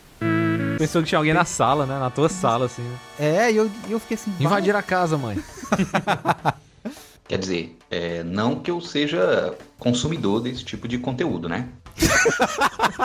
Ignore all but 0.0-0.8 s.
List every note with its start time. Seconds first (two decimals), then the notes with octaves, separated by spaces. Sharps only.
0.21 A2 E3 E4
0.59 C#4